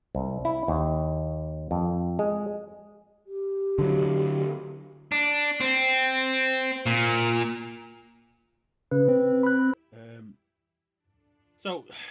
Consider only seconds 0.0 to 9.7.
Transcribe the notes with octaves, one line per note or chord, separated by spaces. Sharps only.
C2
E4
D#2
F2
G#3
G4
D3 F#3
D4
C4
A#2
C#3 B4
C4
B5 F#6